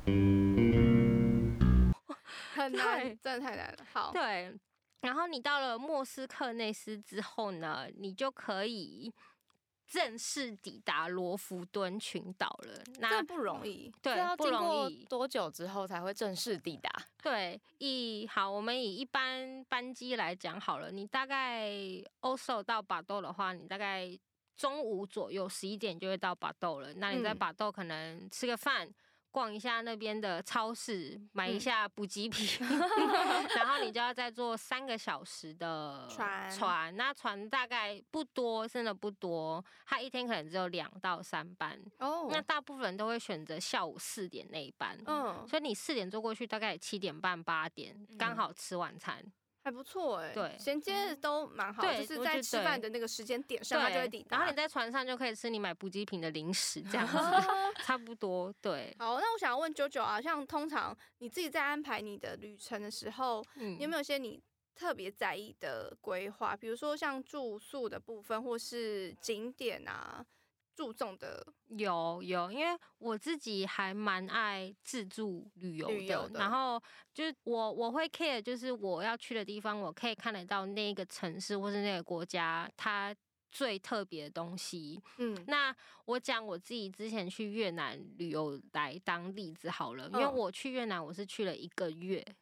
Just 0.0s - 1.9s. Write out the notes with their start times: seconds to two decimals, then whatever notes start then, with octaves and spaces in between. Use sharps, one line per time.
0.07 G2
0.58 A#2
0.72 C2 A#2
1.61 B1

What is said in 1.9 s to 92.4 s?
很难，真的太难了。好，对。然后你到了莫斯科内斯之后呢，你就可以。正式抵达罗浮敦群岛了，那不容易。对，不容易。多久之后才会正式抵达？对，以好，我们以一般班机来讲好了，你大概 Oslo 到巴豆的话，你大概 中午左右十一点就会到巴豆了。那你在巴豆可能吃个饭。逛一下那边的超市，买一下补给品， 嗯、然后你就要再坐三个小时的船。船那船大概不多，真的不多，它一天可能只有两到三班。哦，那大部分人都会选择下午四点那一班。嗯，所以你四点坐过去，大概七点半八点刚好吃晚餐。还不错哎、欸，对，衔接都蛮好，就是在吃饭的那个时间点上，它就会抵达。然后你在船上就可以吃你买补给品的零食，这样子差不多。对，好，那我想要问 JoJo 啊，像通常你自己在安排你的旅程的时候，嗯、你有没有一些你 特别在意的规划？比如说像住宿的部分，或是景点啊？注重的有有，因为我自己还蛮爱自助旅游的，的然后 就是我我会 care，就是我要去的地方，我可以看得到那个城市或是那个国家它 最特别的东西。嗯，那我讲我自己之前去越南旅游来当例子好了，因为我去越南我是去了一个月。